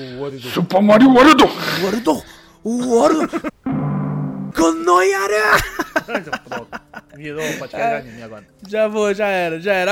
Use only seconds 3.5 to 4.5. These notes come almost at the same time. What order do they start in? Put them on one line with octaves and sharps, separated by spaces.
C4 A#3 D3 G3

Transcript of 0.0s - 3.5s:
World. Super Mario World! O Warudo!